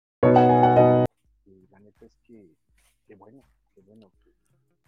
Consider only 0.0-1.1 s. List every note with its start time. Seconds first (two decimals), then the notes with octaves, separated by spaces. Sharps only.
0.23 B2 B3 D#4 C#5
0.36 F#5
0.49 G#5
0.63 F#5
0.76 B2 B3 D#4 D#5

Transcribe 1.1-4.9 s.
Y la neta es que, qué bueno, qué bueno. Que,